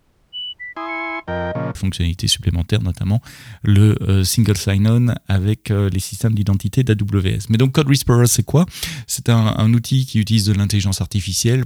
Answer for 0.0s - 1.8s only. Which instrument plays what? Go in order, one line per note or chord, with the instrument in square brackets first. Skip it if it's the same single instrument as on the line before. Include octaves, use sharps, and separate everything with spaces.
[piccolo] F#7
B6
[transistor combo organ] E4 G#5 C6 [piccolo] D#6
[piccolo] C#7
[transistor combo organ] F2 A#4 G5 [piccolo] D#5
[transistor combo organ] A#2 C#3 F3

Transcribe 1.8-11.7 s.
fonctionnalités supplémentaires, notamment le euh, single sign-on avec euh, les systèmes d'identité d'AWS. Mais donc Code Whisperer, c'est quoi? C'est un, un, outil qui utilise de l'intelligence artificielle